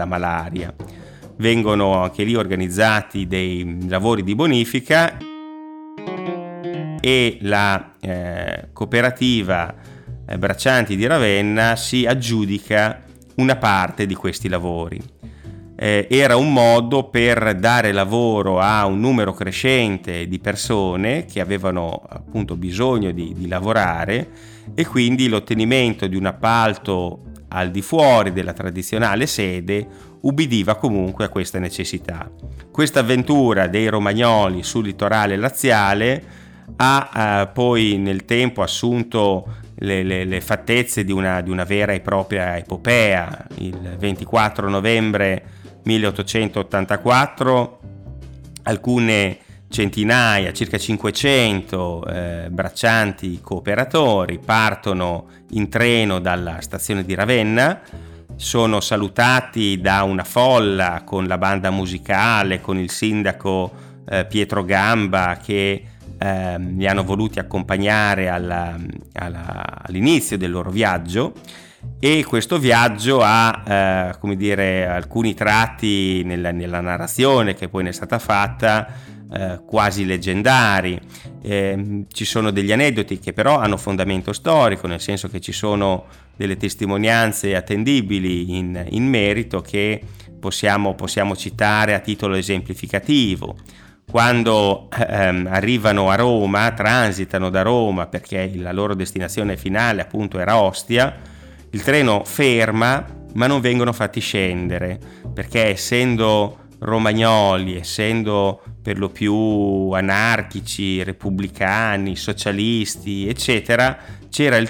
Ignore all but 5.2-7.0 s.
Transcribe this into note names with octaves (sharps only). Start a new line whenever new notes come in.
D#4
G#3
F#3
F#3
F3
F3
D#3